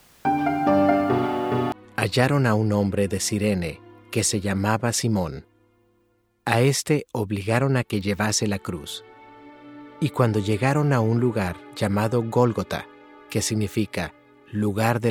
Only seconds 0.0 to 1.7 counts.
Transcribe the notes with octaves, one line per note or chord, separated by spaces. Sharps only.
D3 G5
F5
G2 D5
F5
B2
B2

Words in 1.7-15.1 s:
hallaron a un hombre de Sirene que se llamaba Simón. A éste obligaron a que llevase la cruz. Y cuando llegaron a un lugar llamado Gólgota, que significa lugar de